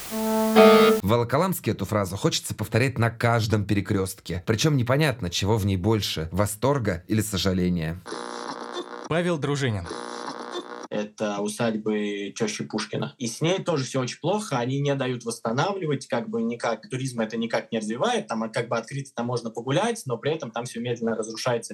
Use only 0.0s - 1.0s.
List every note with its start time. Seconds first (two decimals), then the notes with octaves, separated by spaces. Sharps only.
0.12 A3
0.56 G#3 A#3 A4 D#5 E5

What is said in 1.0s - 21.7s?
В Волоколамске эту фразу хочется повторять на каждом перекрестке. Причем непонятно, чего в ней больше– восторга или сожаления. Павел Дружинин. Это усадьбы тещи Пушкина. И с ней тоже все очень плохо. Они не дают восстанавливать, как бы никак. Туризм это никак не развивает. Там как бы открыто там можно погулять, но при этом там все медленно разрушается.